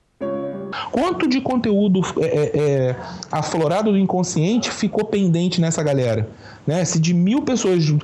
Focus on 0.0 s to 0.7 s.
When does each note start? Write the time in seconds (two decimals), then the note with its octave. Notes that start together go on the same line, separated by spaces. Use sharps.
0.21 C#2 C#5
0.53 G3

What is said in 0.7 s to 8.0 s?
quanto de conteúdo é, é, é, aflorado do inconsciente ficou pendente nessa galera? Né? Se de mil pessoas,